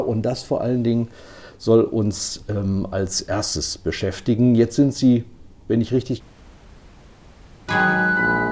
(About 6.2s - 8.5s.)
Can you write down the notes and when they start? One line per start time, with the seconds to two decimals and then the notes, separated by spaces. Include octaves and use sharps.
7.69 D#3 F#3 G#3 G#4 B4 F#6
8.16 A#1 B5